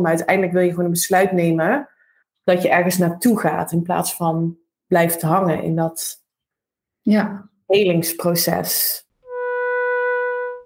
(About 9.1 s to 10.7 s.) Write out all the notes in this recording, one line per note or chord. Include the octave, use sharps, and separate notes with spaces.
B4